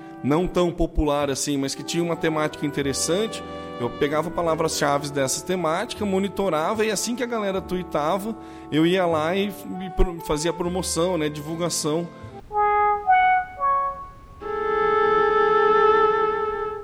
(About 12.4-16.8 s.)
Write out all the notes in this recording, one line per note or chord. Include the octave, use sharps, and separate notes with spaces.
G#4
F#5
C#5
G#4 A4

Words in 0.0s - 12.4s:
não tão popular assim, mas que tinha uma temática interessante, eu pegava palavras-chave dessa temática, monitorava e assim que a galera tweetava, eu ia lá e, fazia promoção, né, divulgação